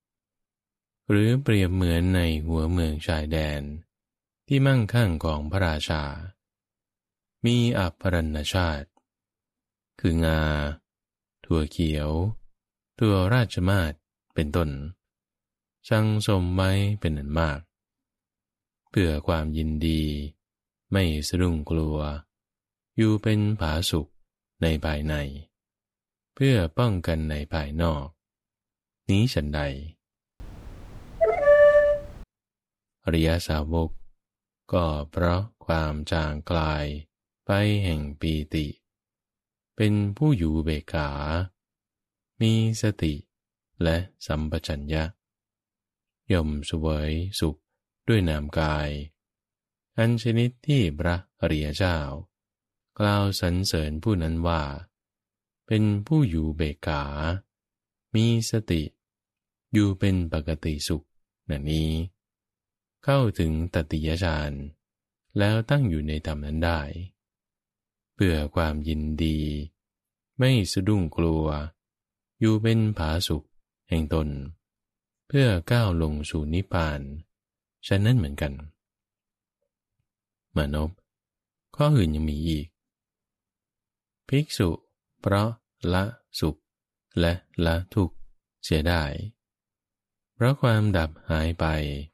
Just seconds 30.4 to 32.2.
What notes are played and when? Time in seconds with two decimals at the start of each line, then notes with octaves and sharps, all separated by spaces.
31.20 E5
31.25 A4
31.30 F5
31.36 F#5
31.41 D5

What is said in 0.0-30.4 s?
หรือเปรียบเหมือนในหัวเมืองชายแดนที่มั่งคั่งของพระราชามีอัปรัณชาติคืองาถั่วเขียวตัวราชมาศเป็นต้นสังสมไว้เป็นอันมากเพื่อความยินดีไม่สะดุ้งกลัวอยู่เป็นผาสุขในภายในเพื่อป้องกันในภายนอกนี้ฉันใด